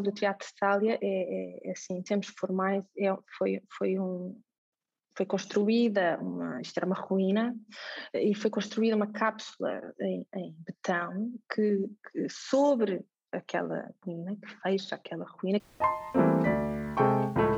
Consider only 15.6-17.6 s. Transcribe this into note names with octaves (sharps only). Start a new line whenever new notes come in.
D#5 A5 A#5 C6
E3 G3 A3 A#3 C4
D2 D5 B6
C3 G#3 A4 G5 C#6
C#2 A2 A3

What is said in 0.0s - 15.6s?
do Teatro de Itália é, é, é, assim, em termos formais, é, foi, foi um, foi construída, uma, isto era uma ruína, e foi construída uma cápsula em, em betão que, que, sobre aquela ruína, que fecha aquela ruína,